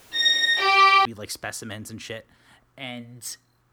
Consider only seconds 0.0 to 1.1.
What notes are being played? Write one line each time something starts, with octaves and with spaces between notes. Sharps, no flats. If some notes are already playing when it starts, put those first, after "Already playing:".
A#6
G4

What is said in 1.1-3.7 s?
be like specimens and shit, and